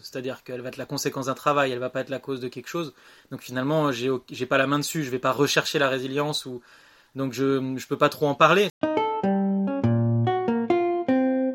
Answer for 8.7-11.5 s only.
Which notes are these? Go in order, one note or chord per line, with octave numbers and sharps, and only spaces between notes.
D#4
A4
G3
C#4
A#2
F#4
A#3
F4
C4